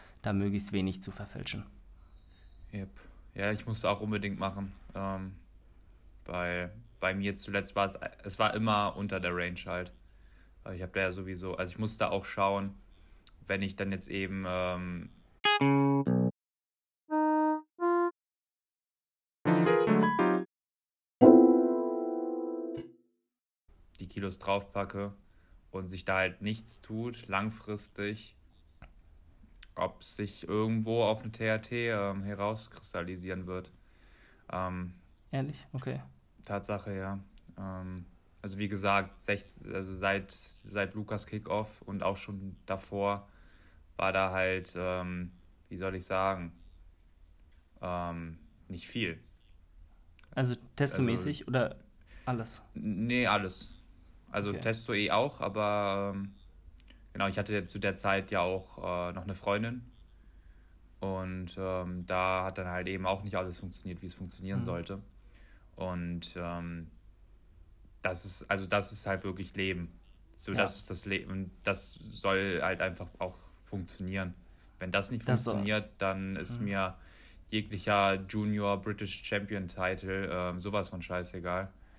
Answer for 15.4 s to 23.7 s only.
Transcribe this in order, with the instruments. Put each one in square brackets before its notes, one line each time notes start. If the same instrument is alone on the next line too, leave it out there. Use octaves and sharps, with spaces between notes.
[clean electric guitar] G#4
C#3
B1
[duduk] D#4
F4
[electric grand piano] D3 E3 F3 D#4
F4 G#4 A#4 B4
D3 F#3 G#3 A3
B5 G#6
F#3 C4 D#4 F4 G4
[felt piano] B3 C4 E4 F4 A4 B4